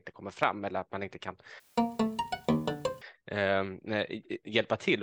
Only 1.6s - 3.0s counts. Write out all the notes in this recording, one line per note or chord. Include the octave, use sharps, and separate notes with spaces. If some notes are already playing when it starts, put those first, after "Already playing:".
A#3
A3
A#5
F#5
D#2
D3
C5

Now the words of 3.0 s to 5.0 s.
eh, hjälpa till.